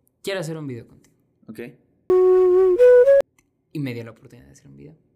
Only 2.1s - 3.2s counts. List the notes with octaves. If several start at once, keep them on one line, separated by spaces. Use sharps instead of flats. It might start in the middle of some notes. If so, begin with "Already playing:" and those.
Already playing: F#4
B4
C#5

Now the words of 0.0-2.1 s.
quiero hacer un video contigo. Ok.